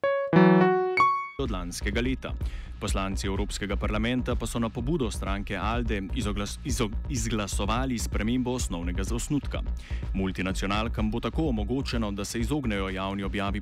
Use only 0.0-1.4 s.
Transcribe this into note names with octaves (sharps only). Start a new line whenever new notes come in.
C#5
E3 F#3
F#4
C#6 C#7